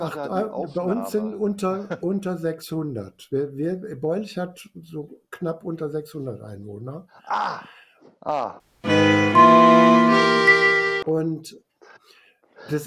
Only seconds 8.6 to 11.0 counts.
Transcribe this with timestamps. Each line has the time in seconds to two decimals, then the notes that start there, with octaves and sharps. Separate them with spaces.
8.84 G#2 D#3 B4
9.35 E3 A#3 F4 C6
10.11 G4 A#4
10.47 B6